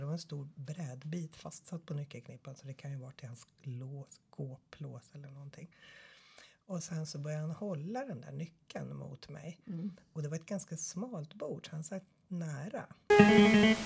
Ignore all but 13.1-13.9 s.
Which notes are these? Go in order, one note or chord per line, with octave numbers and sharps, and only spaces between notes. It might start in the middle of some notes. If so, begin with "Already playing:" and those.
Already playing: G#4
G#3
A3
G#3
A3
G#3
A3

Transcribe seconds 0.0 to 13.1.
Mm. Det var en stor brädbit fastsatt på nyckelknippan så det kan ju vara till hans lås, gåplås eller någonting. Och sen så började han hålla den där nyckeln mot mig. Mm. Och det var ett ganska smalt bord så han satt nära.